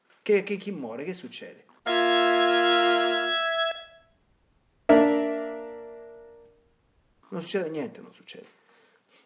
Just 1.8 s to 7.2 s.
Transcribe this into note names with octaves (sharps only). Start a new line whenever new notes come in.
A#3 F4 E5 G#6
A#3 D4 A#4 E5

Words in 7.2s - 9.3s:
Non succede niente, non succede.